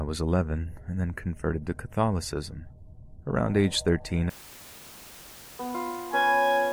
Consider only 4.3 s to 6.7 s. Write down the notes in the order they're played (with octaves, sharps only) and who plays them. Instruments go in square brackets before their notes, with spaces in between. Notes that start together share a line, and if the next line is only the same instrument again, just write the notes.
[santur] B3
F4
[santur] C#4 B4 [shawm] G#5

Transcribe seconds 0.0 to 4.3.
was 11 and then converted to Catholicism. Around age 13,